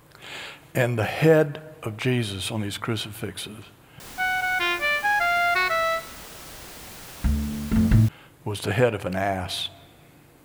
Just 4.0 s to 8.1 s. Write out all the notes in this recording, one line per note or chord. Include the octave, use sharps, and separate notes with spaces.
F#5
F#5
F4
D5
G#5
F5
F#4
E5
D2
F2 A3
A2 D#4